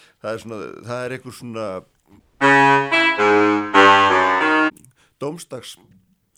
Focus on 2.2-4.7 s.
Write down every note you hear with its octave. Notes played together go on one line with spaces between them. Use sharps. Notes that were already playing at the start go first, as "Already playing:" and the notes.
C#3
E4
G#2
G2
F#2
D#3